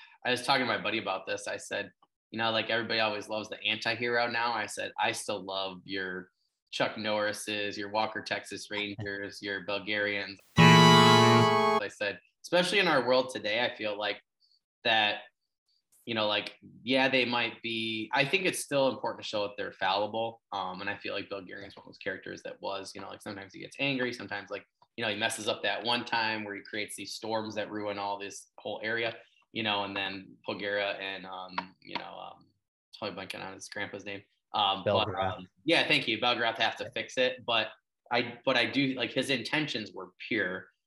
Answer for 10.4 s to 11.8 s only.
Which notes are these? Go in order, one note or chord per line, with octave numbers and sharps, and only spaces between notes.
A#2 E3 A3 G#4 B5 C#6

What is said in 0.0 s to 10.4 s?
I was talking to my buddy about this. I said, you know, like everybody always loves the anti-hero now. I said, I still love your Chuck Norris's, your Walker Texas Rangers, your Belgarions.